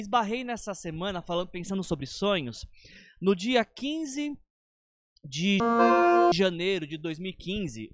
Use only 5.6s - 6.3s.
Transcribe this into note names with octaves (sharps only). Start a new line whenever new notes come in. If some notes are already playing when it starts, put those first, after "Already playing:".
Already playing: A#3
F4 C5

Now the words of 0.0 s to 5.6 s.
esbarrei nessa semana falando, pensando sobre sonhos. No dia 15 de